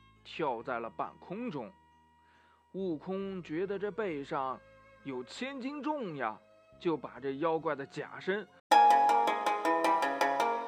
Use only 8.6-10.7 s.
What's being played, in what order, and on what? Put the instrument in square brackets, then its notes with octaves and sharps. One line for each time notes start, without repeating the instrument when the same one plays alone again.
[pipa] A#3 G#5
C#3
A#3
G#3
G#3
E3
G3
C#3
C#3
A#3